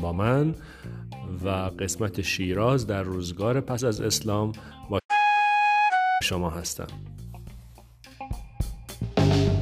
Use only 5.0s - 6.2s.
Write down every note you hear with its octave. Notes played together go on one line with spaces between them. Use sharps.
G#5
F#5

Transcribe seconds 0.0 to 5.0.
با من و قسمت شیراز در روزگار پس از اسلام با